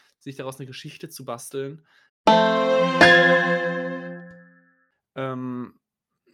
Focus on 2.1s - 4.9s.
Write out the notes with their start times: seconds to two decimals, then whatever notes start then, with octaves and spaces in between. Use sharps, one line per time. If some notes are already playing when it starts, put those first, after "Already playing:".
2.27 F3 A3 C4 C5
3.01 F4 G#6 A6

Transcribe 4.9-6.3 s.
ähm,